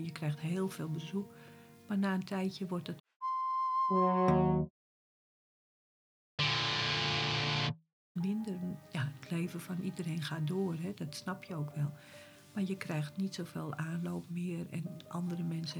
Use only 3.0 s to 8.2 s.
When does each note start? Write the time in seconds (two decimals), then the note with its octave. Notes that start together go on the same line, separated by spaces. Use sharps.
3.22 C6
3.92 F#3
4.28 D#2
6.39 A#2 D3